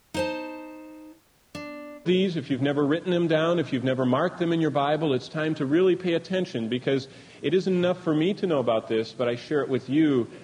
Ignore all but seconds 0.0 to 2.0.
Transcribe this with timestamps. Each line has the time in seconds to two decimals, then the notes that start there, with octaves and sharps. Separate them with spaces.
0.14 D#4 C5 A5
1.55 D4